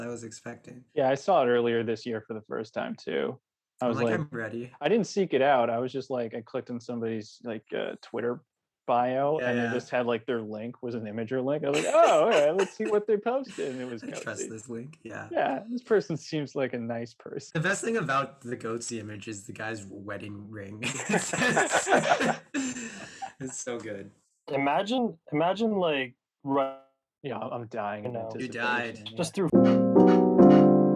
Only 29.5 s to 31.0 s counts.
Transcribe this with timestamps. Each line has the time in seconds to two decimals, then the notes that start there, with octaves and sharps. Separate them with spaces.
29.52 A#2 G3 C4 F4
29.95 F#3 B3 D#4 G4
30.38 D3 G3 C4 F4